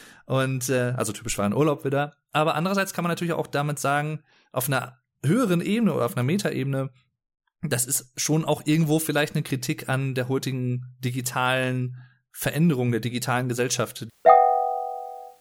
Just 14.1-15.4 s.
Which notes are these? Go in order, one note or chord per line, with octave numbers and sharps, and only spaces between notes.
B4 E5 F#5 G5 D#6